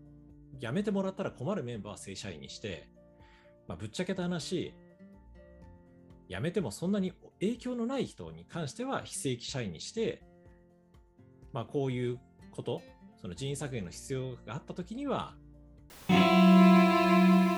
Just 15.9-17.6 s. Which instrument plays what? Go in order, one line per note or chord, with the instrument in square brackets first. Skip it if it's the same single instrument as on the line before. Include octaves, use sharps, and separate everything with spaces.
[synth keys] F#3 [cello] E4 F4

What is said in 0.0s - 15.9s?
辞めてもらったら困るメンバーは正社員にして、まあ、ぶっちゃけた話、辞めてもそんなに影響のない人に関しては非正規社員にして、まあ、こういうこと、その人員削減の必要があったときには、